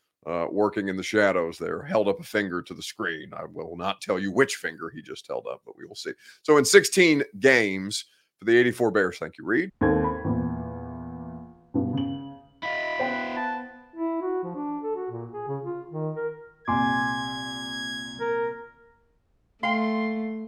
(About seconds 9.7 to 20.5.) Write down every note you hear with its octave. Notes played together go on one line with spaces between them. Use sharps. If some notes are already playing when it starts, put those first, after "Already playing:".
D#2 G#2 D#3 C4 A4 G#6
B5
E2 A#2
G2 B2
C#3 F#7
E4 D#5 F5 B5
B3 C5 G5
A5
E4
F#4
F3
D4
A4
F#4
A#2
G#4
C#3
F4
D#3
A#4
C2 A#2 G#5 C6 D6 G#6
A#4
A3 F5 G5 C6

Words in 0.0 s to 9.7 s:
uh, working in the shadows there, held up a finger to the screen. I will not tell you which finger he just held up, but we will see. So in 16 games for the 84 Bears, thank you, Reed.